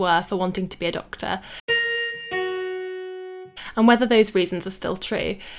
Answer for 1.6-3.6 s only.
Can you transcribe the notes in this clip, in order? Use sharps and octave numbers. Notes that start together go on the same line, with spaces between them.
A#4
F#4